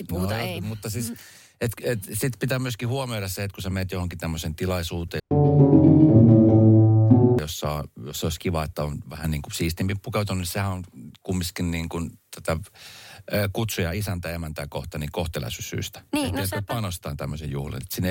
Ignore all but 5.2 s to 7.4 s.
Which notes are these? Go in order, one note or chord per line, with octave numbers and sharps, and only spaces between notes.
D3
C#3
C#3
D#3
D#3
A2
A#2
A2
A2
B2